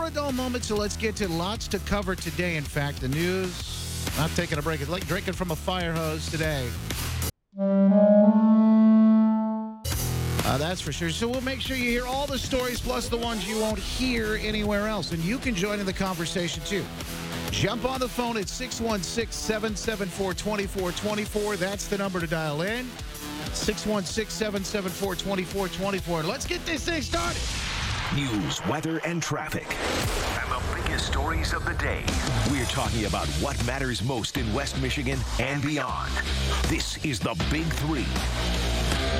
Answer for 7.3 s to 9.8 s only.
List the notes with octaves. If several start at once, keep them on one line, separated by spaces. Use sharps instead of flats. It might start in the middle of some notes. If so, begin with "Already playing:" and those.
G3
G#3
A3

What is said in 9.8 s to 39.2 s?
Uh, that's for sure. So we'll make sure you hear all the stories plus the ones you won't hear anywhere else. And you can join in the conversation too. Jump on the phone at 616 774 2424. That's the number to dial in. 616 774 2424. Let's get this thing started. News, weather, and traffic. And the biggest stories of the day. We're talking about what matters most in West Michigan and beyond. This is the Big Three.